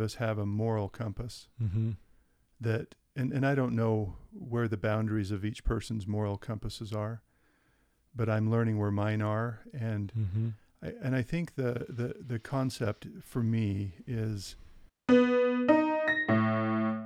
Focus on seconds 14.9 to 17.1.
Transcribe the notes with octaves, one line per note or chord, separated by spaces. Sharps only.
B3
D#4
A#6
A2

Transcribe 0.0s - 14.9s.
us have a moral compass Mm-hmm. that, and and I don't know where the boundaries of each person's moral compasses are, but I'm learning where mine are, and Mm-hmm. I, and I think the, the, the concept for me is